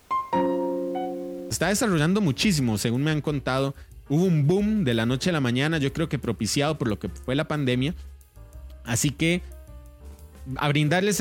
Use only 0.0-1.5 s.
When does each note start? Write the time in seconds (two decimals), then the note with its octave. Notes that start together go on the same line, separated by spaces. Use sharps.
0.11 C6
0.33 F#3 C#4 F4 C5 A#5
0.95 F#5